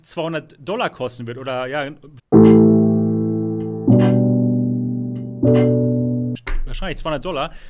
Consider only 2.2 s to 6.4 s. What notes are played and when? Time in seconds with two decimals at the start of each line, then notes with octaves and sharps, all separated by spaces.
2.32 A2 E3 A3 G4
3.88 B2 G3 D4
5.43 B2 B3 D4 A4